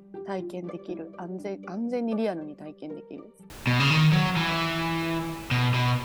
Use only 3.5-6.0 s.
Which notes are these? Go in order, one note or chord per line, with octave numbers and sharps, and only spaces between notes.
B2
C#3
D#3
F#3
E3
B2
B2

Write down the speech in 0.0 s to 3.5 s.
体験できる安全安全にリアルに体験できる